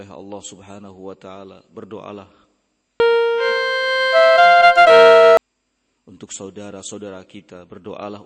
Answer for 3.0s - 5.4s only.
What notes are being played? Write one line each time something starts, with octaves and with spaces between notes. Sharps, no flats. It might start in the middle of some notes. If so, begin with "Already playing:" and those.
Already playing: A#4
C5
E5
F5
F5
F5
A#4 E5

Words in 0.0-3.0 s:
Allah Subhanahu wa taala. Berdoalah